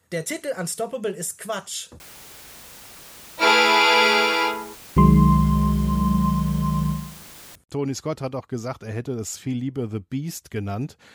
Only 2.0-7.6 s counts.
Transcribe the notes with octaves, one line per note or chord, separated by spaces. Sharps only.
A3 E4 G#4 B4 F6 D7
C2 D#3 F#3 G#3 C6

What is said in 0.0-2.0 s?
Der Titel Unstoppable ist Quatsch.